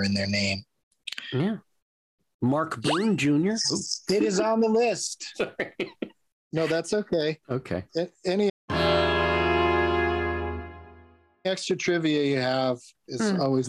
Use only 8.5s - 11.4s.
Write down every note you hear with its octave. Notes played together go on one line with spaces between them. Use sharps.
E2 G2 B2 E3 F#3 F4 G#4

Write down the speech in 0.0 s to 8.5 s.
in their name. Yeah. Mark Boone Jr. It is on the list. Sorry. No, that's okay. Okay. Any